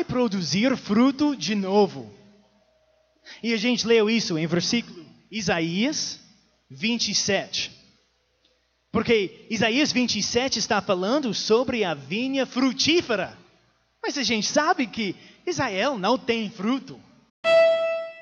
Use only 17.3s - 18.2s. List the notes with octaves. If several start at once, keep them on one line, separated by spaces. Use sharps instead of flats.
E5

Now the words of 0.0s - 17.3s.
produzir fruto de novo. E a gente leu isso em versículo Isaías 27. Porque Isaías 27 está falando sobre a vinha frutífera. Mas a gente sabe que Israel não tem fruto.